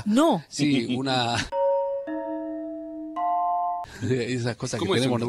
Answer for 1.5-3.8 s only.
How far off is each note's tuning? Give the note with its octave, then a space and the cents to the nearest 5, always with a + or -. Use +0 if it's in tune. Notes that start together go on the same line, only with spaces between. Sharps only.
C#5 +0 A#5 -5
D#4 +0 E5 +0
F5 +15 A5 +0 C6 +0